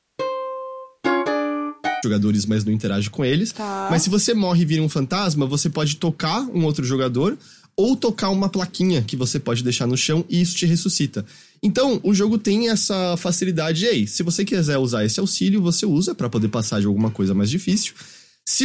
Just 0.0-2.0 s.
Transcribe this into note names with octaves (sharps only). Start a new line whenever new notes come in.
C5
C#4 F4 C#5
D4 G#4 D5
D#5 F#5 G5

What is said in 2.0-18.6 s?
jogadores, mas não interage com eles. Tá. Mas se você morre e vira um fantasma, você pode tocar um outro jogador ou tocar uma plaquinha que você pode deixar no chão e isso te ressuscita. Então, o jogo tem essa facilidade. Ei, se você quiser usar esse auxílio, você usa para poder passar de alguma coisa mais difícil. Se